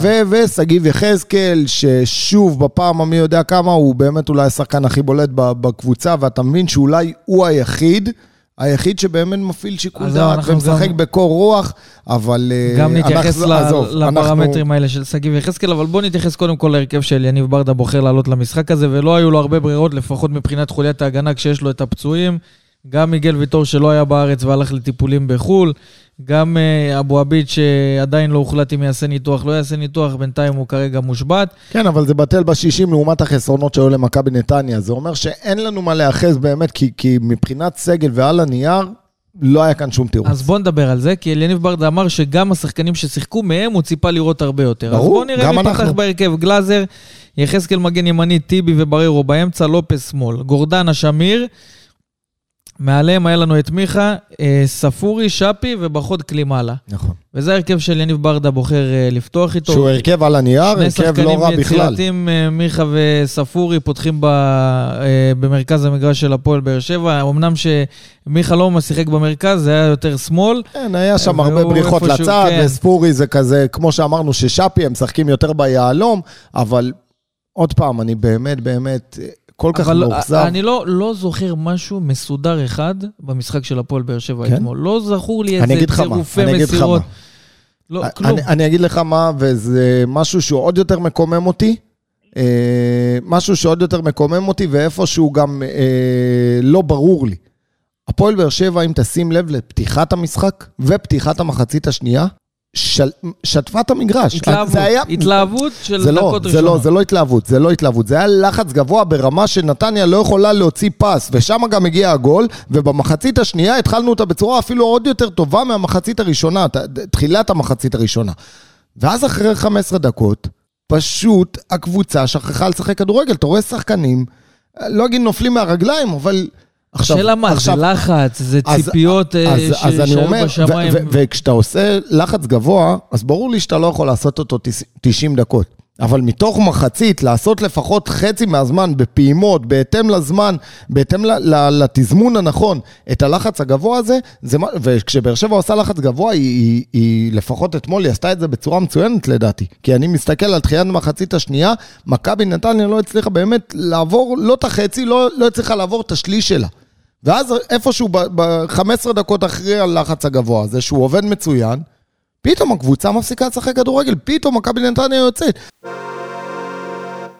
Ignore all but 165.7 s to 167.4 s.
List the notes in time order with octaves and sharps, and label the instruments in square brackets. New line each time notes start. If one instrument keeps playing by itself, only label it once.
[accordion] C#3 F#3 A#3 F4 A#4 C5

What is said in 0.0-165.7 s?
ושגיב יחזקאל, ששוב, בפעם המי יודע כמה, הוא באמת אולי השחקן הכי בולט בקבוצה, ואתה מבין שאולי הוא היחיד. היחיד שבאמת מפעיל שיקול דעת ומשחק גם... בקור רוח, אבל אה, גם נתייחס ל... עזוב, לפרמטרים אנחנו... האלה של שגיב יחזקאל, אבל בואו נתייחס קודם כל להרכב של יניב ברדה בוחר לעלות למשחק הזה, ולא היו לו הרבה ברירות, לפחות מבחינת חוליית ההגנה, כשיש לו את הפצועים. גם מיגל ויטור שלא היה בארץ והלך לטיפולים בחו"ל, גם אה, אבו עביד שעדיין לא הוחלט אם יעשה ניתוח, לא יעשה ניתוח, בינתיים הוא כרגע מושבת. כן, אבל זה בטל בשישים לעומת החסרונות שהיו למכבי נתניה. זה אומר שאין לנו מה להיאחז באמת, כי, כי מבחינת סגל ועל הנייר, לא היה כאן שום תירוץ. אז בוא נדבר על זה, כי אליניב ברדה אמר שגם השחקנים ששיחקו מהם, הוא ציפה לראות הרבה יותר. ברור, אז בוא נראה מי פתח. בהרכב. גלאזר, יחזקאל מגן ימני, טיבי ובררו באמצע, לופס שמאל. גורדנה שמיר, מעליהם היה לנו את מיכה, אה, ספורי, שפי ובחוד קלימאלה. נכון. וזה ההרכב של יניב ברדה בוחר אה, לפתוח איתו. שהוא הרכב על הנייר, שני הרכב שחקנים לא רע בכלל. יצירתיים, אה, מיכה וספורי, פותחים ב, אה, במרכז המגרש של הפועל באר שבע. אמנם שמיכה לא שיחק במרכז, זה היה יותר שמאל. כן, היה שם הרבה בריחות לצד, כן. וספורי זה כזה, כמו שאמרנו, ששאפי, הם משחקים יותר ביהלום, אבל עוד פעם, אני באמת, באמת, כל כך אבל מאוכזב. אני לא, לא זוכר משהו מסודר אחד במשחק של הפועל באר שבע כן? אתמול. לא זכור לי איזה צירופי מסירות. לא, כלום. אני, אני אגיד לך מה, וזה משהו שהוא עוד יותר מקומם אותי. אה, משהו שעוד יותר מקומם אותי, ואיפשהו גם אה, לא ברור לי. הפועל באר שבע, אם תשים לב לפתיחת המשחק ופתיחת המחצית השנייה, של, שטפה את המגרש. התלהבות, זה היה, התלהבות של זה לא, דקות זה ראשונות. לא, זה לא התלהבות, זה לא התלהבות. זה היה לחץ גבוה ברמה שנתניה לא יכולה להוציא פס, ושם גם הגיע הגול, ובמחצית השנייה התחלנו אותה בצורה אפילו עוד יותר טובה מהמחצית הראשונה, תחילת המחצית הראשונה. ואז אחרי 15 דקות, פשוט הקבוצה שכחה לשחק כדורגל. אתה רואה שחקנים, לא אגיד נופלים מהרגליים, אבל... עכשיו, השאלה מה, זה עכשיו- לחץ, זה אז- ציפיות אה, אז, ש- אז אני אומר, בשמיים. וכשאתה עושה לחץ גבוה, אז ברור לי שאתה לא יכול לעשות אותו תס- 90 דקות. אבל מתוך מחצית, לעשות לפחות חצי מהזמן בפעימות, בהתאם לזמן, בהתאם לתזמון הנכון, את הלחץ הגבוה הזה, זה וכשבאר שבע עושה לחץ גבוה, היא, היא, היא לפחות אתמול, היא עשתה את זה בצורה מצוינת לדעתי. כי אני מסתכל על תחילת המחצית השנייה, מכבי נתניה לא הצליחה באמת לעבור, לא את החצי, לא, לא הצליחה לעבור את השליש שלה. ואז איפשהו ב-15 דקות אחרי הלחץ הגבוה הזה, שהוא עובד מצוין, פתאום הקבוצה מפסיקה לשחק כדורגל, פתאום מכבי נתניה יוצאת.